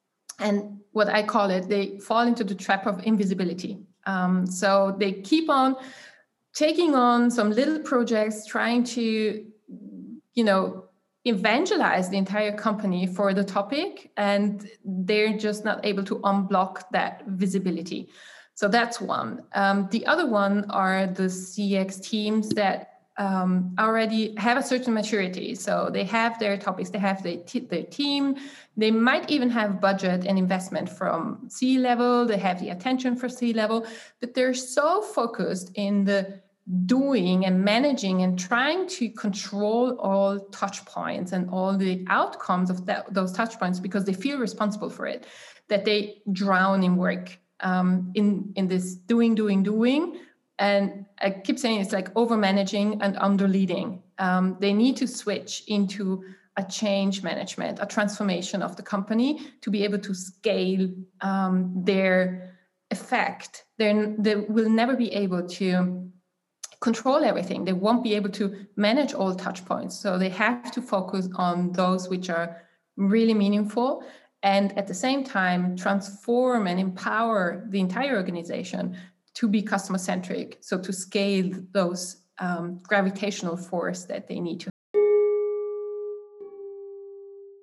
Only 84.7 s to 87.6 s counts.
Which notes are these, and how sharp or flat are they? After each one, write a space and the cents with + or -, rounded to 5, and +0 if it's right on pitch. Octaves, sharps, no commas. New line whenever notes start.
G#4 +0
G4 +25